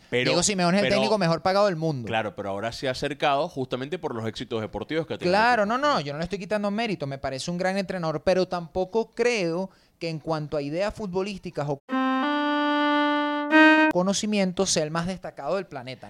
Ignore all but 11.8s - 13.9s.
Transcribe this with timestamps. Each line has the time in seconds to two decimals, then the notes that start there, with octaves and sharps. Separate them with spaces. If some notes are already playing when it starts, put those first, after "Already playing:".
11.90 C4
12.22 D4
13.51 D#4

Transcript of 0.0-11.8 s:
Pero, Diego Simeone es el técnico mejor pagado del mundo. Claro, pero ahora se ha acercado justamente por los éxitos deportivos que ha tenido. Claro, no, no, yo no le estoy quitando mérito. Me parece un gran entrenador, pero tampoco creo que en cuanto a ideas futbolísticas o